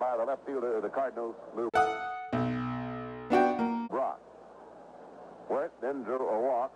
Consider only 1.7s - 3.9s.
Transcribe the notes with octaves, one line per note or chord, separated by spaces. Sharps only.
A4 F#5 D#6
B1
B3 D4 F#4 G5
A#3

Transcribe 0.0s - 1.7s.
by the left fielder of the Cardinals, Lou